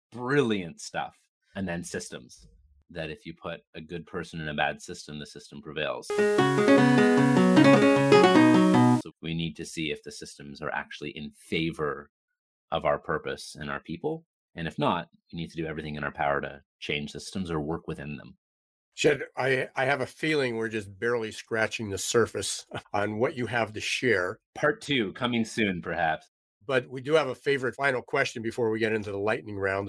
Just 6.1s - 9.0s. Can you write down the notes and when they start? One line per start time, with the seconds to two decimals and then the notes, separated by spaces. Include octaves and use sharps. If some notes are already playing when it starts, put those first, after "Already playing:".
Already playing: G#4
6.19 G#3
6.38 C#3 F#4
6.58 G#3
6.68 C#4
6.78 C#3 B3
6.98 G#3
7.17 C#3
7.37 F#3
7.56 C#3 D#4
7.64 C#4
7.73 B3
7.76 G#3
7.82 C#4
7.96 C#3
8.12 F#3 G#4
8.24 F#4
8.35 B2 D#4
8.54 F#3
8.74 B2